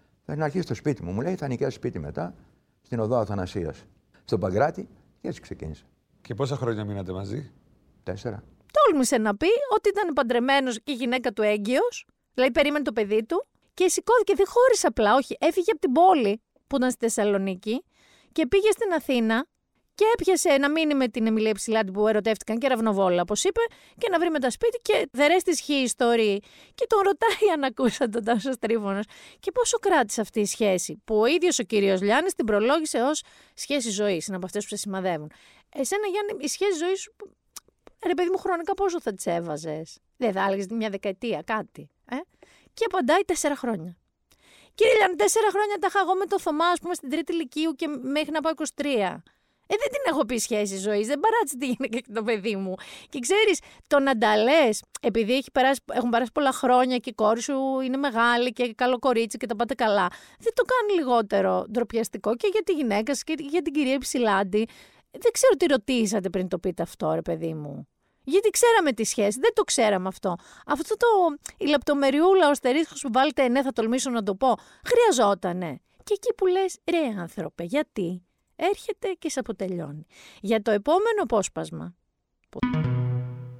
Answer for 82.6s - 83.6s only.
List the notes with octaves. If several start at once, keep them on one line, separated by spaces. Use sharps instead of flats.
B3
D#3
B2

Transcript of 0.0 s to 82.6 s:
Θα να αρχίσει στο σπίτι μου. Μου λέει, θα νοικιάσει σπίτι μετά, στην οδό Αθανασίας. Στον Παγκράτη και έτσι ξεκίνησε. Και πόσα χρόνια μείνατε μαζί; Τέσσερα. Τόλμησε να πει ότι ήταν παντρεμένος και η γυναίκα του έγκυος, δηλαδή περίμενε το παιδί του, και σηκώθηκε, δεν χώρισε απλά, όχι, έφυγε από την πόλη που ήταν στη Θεσσαλονίκη και πήγε στην Αθήνα και έπιασε να μείνει με την Εμιλία Ψηλάτη που ερωτεύτηκαν και ραυνοβόλα, όπως είπε, και να βρει με τα σπίτι και the rest is he story. Και τον ρωτάει αν ακούσαν τον Τάσο Τρίφωνο. Και πόσο κράτησε αυτή η σχέση, που ο ίδιος ο κύριος Λιάννης την προλόγησε ως σχέση ζωής. Είναι από αυτές που σε σημαδεύουν. Εσένα, Γιάννη, η σχέση ζωής σου Ρε παιδί μου, χρονικά πόσο θα τις έβαζες; Δεν θα έλεγε μια δεκαετία, κάτι. Ε; Και απαντάει τέσσερα χρόνια. Κύριε Λιάννη, τέσσερα χρόνια τα είχα εγώ με το Θωμά, ας πούμε, στην τρίτη ηλικίου και μέχρι να πάω 23. Ε, δεν την έχω πει σχέση ζωής, δεν παράτησε τη γυναίκα και το παιδί μου. Και ξέρεις, το να τα λες, επειδή έχει περάσει, έχουν περάσει πολλά χρόνια και η κόρη σου είναι μεγάλη και καλό κορίτσι και τα πάτε καλά, δεν το κάνει λιγότερο ντροπιαστικό και για τη γυναίκα σου και για την κυρία Υψηλάντη. Δεν ξέρω τι ρωτήσατε πριν το πείτε αυτό, ρε παιδί μου. Γιατί ξέραμε τη σχέση, δεν το ξέραμε αυτό. Αυτό το η λεπτομεριούλα, ο αστερίσκος που βάλετε, ναι, θα τολμήσω να το πω, χρειαζότανε. Και εκεί που λες, ρε άνθρωπε, γιατί, έρχεται και σε αποτελειώνει. Για το επόμενο απόσπασμα, που